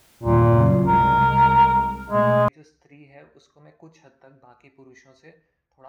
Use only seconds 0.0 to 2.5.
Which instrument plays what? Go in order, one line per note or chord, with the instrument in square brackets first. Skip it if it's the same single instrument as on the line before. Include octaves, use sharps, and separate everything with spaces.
[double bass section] G1 D#2 [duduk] A#2
[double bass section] F#2 C#3
[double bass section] C2 G#3 [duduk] A#4
[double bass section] B2 A3 [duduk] G#3